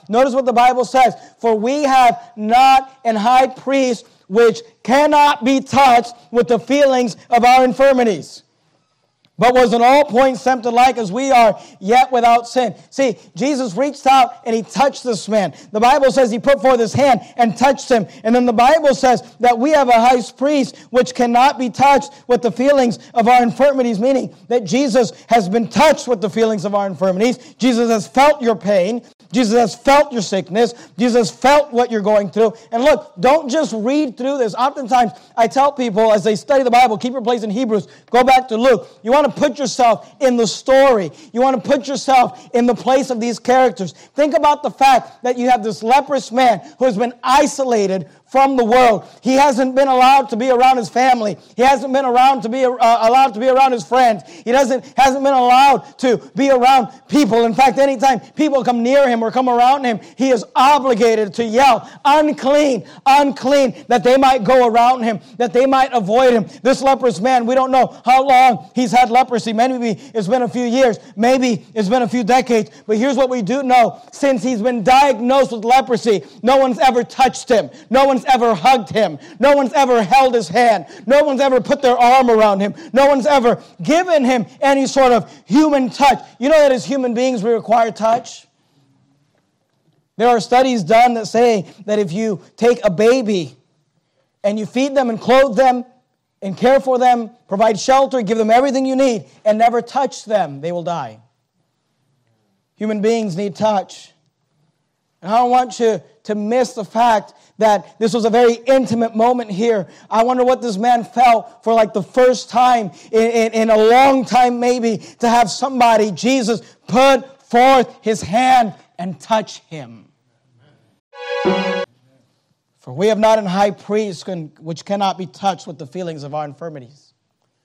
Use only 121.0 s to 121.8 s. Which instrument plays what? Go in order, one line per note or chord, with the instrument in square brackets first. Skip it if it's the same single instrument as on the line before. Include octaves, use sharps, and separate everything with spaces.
[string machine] B4 C#5 G#5
[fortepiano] F#3 G3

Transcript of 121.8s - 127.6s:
For we have not an high priest which cannot be touched with the feelings of our infirmities.